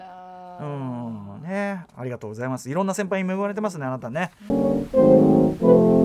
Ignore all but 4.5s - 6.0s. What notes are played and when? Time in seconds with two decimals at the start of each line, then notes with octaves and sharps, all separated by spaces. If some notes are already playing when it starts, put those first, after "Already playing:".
Already playing: D3 G3 A#3 C#4
4.61 C#5
4.94 G#2 D#3 F#3 A3 C4 C5
5.61 C3 F3 A3 C4 B4